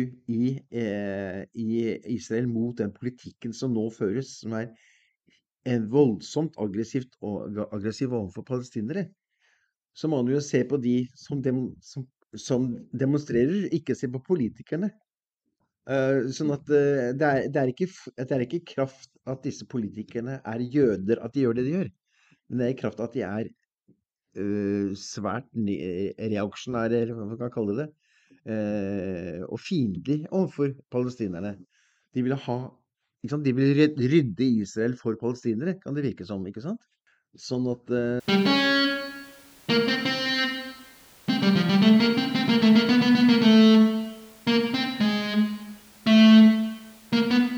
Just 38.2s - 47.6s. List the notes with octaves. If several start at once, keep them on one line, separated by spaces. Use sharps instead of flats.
G3
C#4
A#3
C4
C4
C4
G3
F3
G3
A3
A#3
C4
C4
A#3
A3
A#3
B3
B3
B3
A#3
A3
A#3
C4
G#3
A3
A#3
B3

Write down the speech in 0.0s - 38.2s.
i, eh, i Israel mot den politikken som nå føres, som er en voldsomt aggressivt og aggressiv overfor palestinere, så må man jo se på de som, dem, som, som demonstrerer, ikke se på politikerne. Uh, sånn at uh, det, er, det, er ikke, det er ikke kraft at disse politikerne er jøder at de gjør det de gjør. Men det er i kraft at de er uh, svært reaksjonære, eller hva man kan kalle det, og fiendtlige overfor palestinerne. De vil ha? De vil rydde Israel for palestinere, kan det virke som. ikke sant? Sånn at,